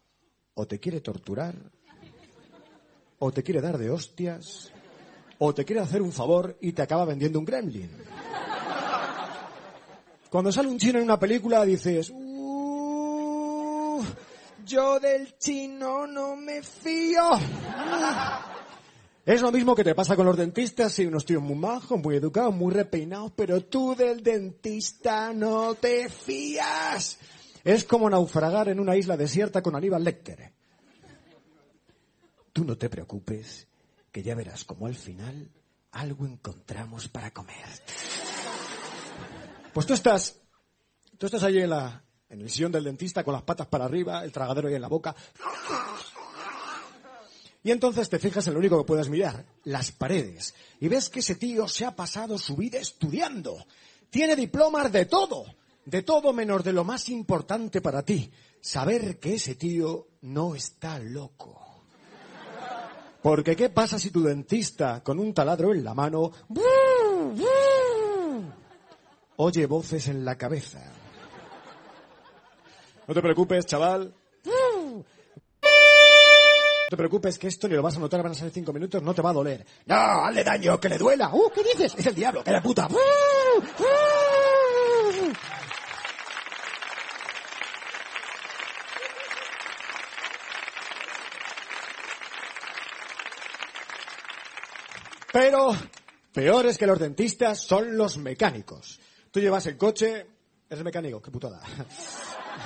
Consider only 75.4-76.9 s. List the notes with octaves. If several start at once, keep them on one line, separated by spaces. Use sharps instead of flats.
D5